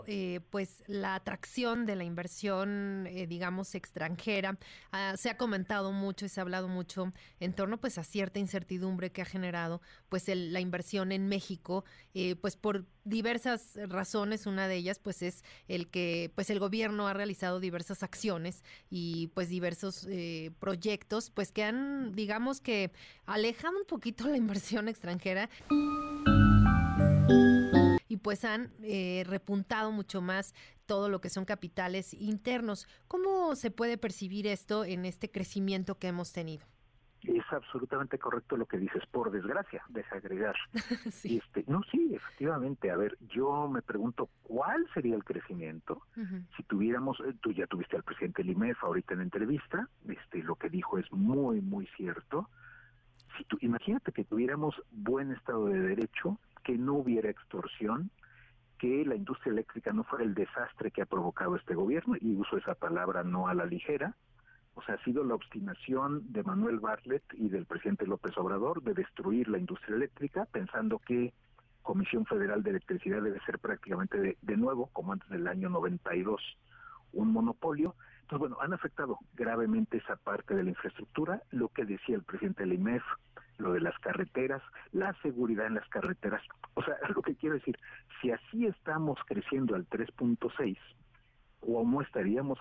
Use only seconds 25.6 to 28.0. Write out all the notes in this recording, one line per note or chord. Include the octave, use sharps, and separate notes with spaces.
D4 D#6
G1 G#2 C#4 E6 F#6 G6
E2 G5 D6
G2 D3 D5
B3 G4 G#6
G2 C4 C#4 F4 A5 A#6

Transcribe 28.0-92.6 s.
y, pues, han repuntado mucho más todo lo que son capitales internos. ¿Cómo se puede percibir esto en este crecimiento que hemos tenido? Es absolutamente correcto lo que dices, por desgracia, deja agregar. Este, no, sí, efectivamente. A ver, yo me pregunto, ¿cuál sería el crecimiento si tuviéramos, eh, tú ya tuviste al presidente Limef ahorita en entrevista, este, lo que dijo es muy, muy cierto. Si tú, imagínate que tuviéramos buen Estado de Derecho, que no hubiera extorsión, que la industria eléctrica no fuera el desastre que ha provocado este gobierno, y uso esa palabra no a la ligera, o sea, ha sido la obstinación de Manuel Bartlett y del presidente López Obrador de destruir la industria eléctrica, pensando que Comisión Federal de Electricidad debe ser prácticamente de, de nuevo, como antes del año 92, un monopolio. Entonces, bueno, han afectado gravemente esa parte de la infraestructura, lo que decía el presidente del IMEF, lo de las carreteras, la seguridad en las carreteras. O sea, lo que quiero decir, si así estamos creciendo al 3.6, ¿cómo estaríamos